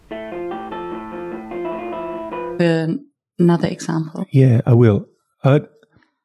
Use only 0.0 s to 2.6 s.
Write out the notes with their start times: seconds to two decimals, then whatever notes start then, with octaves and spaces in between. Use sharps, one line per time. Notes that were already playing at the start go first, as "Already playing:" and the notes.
0.11 A2 A3
0.32 F3 F4
0.51 A2 G4
0.71 F3 A4
0.92 A2
1.12 F3
1.32 A2
1.51 F3 F4
1.65 E4
1.72 A2
1.79 F4
1.92 F3 E4
2.12 A2
2.32 F3 B4